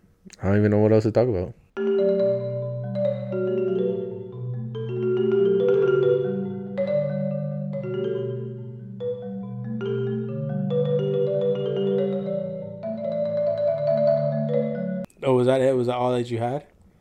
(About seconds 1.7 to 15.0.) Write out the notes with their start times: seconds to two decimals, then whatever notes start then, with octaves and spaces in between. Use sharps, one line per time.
1.77 A3 G4
1.87 G4
1.98 F#3 D5
2.09 D5
2.19 B2 D5
2.40 B2
2.63 B2
2.84 G3
2.95 D5
3.04 B2 C#5
3.27 G3
3.32 F#4
3.47 A3 G4
3.58 F#4
3.68 F#3 G4
3.75 A4
3.79 B4
3.89 A2
4.11 A2
4.33 B2
4.54 A3
4.75 B2 A4
4.89 F#4
4.96 A3
5.03 F#4
5.17 A3 G4
5.32 G4
5.38 F#3
5.45 A4
5.60 C#3 B4
5.69 G4
5.74 A4
5.82 C#3 F#4
5.88 G4
6.03 A2 B4
6.24 G3
6.45 A2
6.67 G3
6.78 C#5
6.87 D3 D5
7.10 G3
7.31 D3
7.51 G3
7.73 B2 C#5
7.84 F#4
7.94 A3 G4
8.04 A4
8.15 B2
8.37 A3
8.58 A2
8.79 G3
9.00 A2 B4
9.22 G3
9.43 B2
9.65 A3
9.81 G4
9.86 B2 A4
10.07 A3
10.29 D3
10.49 G3
10.70 D3 B4
10.85 B4
10.92 G3
10.99 G4
11.13 C#3 B4
11.27 D5
11.34 G3
11.41 B4
11.55 C#3 G4
11.66 A4
11.76 G3 G4
11.87 B4
11.98 G3 C#5
12.13 C#5
12.19 E3
12.26 D5
12.41 A2
12.62 A2
12.83 A3 E5
12.98 D5
13.04 E3 C#5
13.12 D5
13.25 A2 D5
13.37 D5
13.47 A2 E5
13.58 D5
13.67 D3 E5
13.78 D5
13.87 A3 E5
13.98 D5
14.07 D3 E5
14.17 D5
14.32 A3
14.49 B4
14.54 A3 C#5
14.75 F#3